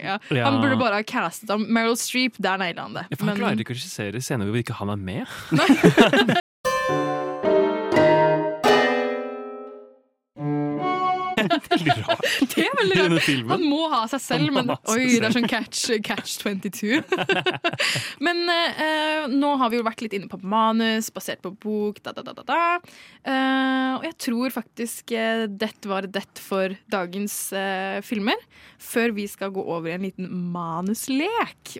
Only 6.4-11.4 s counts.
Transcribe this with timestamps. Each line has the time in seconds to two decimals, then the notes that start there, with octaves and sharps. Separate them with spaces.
6.65 C5 D5
6.89 D3 F#4
7.43 G3 A3 D#4
7.92 D#3 F4 G#4 A#5 B6
8.64 B3 C4 G#4 B4 D5 D#5
10.37 D3
10.80 F#4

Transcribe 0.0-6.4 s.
Ja. Ja. Han burde bare ha castet ham. Meryl Streep, der naila han det. Ja, for han klarer ikke å regissere scener hvor ikke han er med.